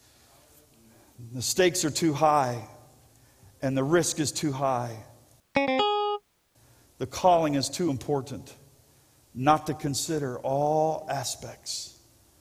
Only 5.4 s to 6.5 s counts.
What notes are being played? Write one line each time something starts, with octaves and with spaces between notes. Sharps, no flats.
C#4
C4
G#4